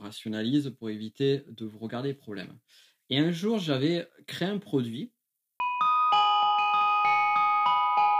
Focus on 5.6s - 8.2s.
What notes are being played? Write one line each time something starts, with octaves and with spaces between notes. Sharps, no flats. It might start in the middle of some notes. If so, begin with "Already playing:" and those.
Already playing: B5 D#7
D#6
G#5 F#7
G#5
D#7
D#6
D#7
G#5 C#7
D#6
B5
G#5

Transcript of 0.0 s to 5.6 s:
On rationalise pour éviter de vous regarder les problèmes. Et un jour, j'avais créé un produit